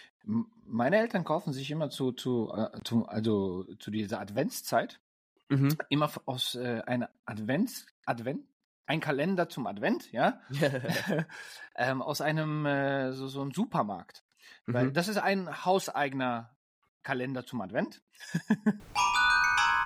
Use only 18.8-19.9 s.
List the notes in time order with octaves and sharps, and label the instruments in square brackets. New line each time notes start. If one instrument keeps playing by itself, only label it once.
[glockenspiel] G#5 A#5 B5 D6 D7 D#7
G#5 D#6 F#6
G6 D#7
C#7
G#5 A#5 C6 D6 E6 G#6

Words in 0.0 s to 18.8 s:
Meine Eltern kaufen sich immer zu, zu, äh, zu also zu dieser Adventszeit Mhm. immer aus äh, einer Advents, Advent, ein Kalender zum Advent, ja, ähm, aus einem äh, so, so einem Supermarkt. Weil Mhm. das ist ein hauseigener Kalender zum Advent.